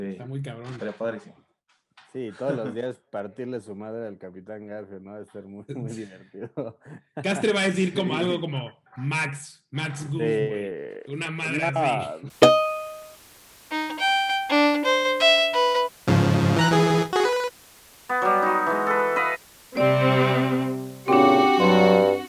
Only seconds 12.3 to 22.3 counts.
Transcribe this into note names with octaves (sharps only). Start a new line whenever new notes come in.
D#5
D#4
G5
D4
C5
E5
B4
G#2 C#3 F3
E3 A#5 F#6
E3 G#4
F#4 G#4
B4
B3
F#3 G3
D#4 F#4
E3 G#3
A4 B4
B4 D#5 F5
C3 G3 C4 D5
A#2 C#3 C4 D4 F#4 G4
G2 F#3 C6